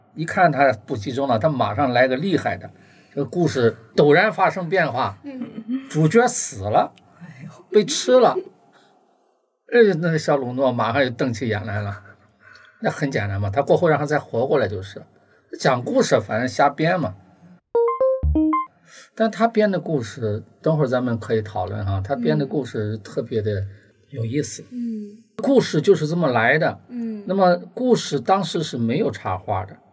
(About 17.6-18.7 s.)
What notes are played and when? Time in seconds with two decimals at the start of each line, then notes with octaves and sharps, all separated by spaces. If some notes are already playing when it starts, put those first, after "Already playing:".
17.75 A#4
17.88 C6
18.01 C5
18.23 D2
18.35 D#4
18.53 C6